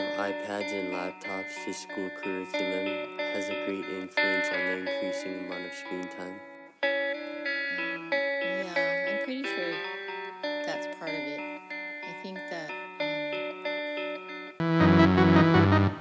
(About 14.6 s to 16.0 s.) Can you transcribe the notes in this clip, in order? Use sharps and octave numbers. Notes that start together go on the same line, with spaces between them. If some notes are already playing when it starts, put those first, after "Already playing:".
Already playing: E3
F#2 D#4
E4
E3 F#4
D#4
G2 F#4
D#4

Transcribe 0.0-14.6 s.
iPads and laptops to school curriculum has a great influence on the increasing amount of screen time? Yeah, I'm pretty sure that's part of it. I think that um,